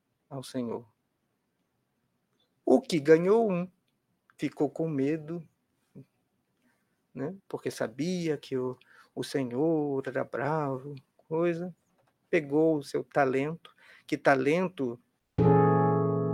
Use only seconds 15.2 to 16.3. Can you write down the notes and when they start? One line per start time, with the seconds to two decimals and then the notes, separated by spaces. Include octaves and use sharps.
15.38 A#2 E3 C#4 G#4 A4